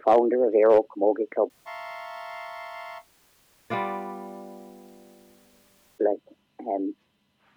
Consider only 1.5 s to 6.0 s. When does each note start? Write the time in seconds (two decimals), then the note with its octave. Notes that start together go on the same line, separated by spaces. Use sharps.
1.66 E5 F5 A5 A#5 C6 C#6
3.70 G3 B3 F4 D5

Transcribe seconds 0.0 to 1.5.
founder of Aero Camogie Club,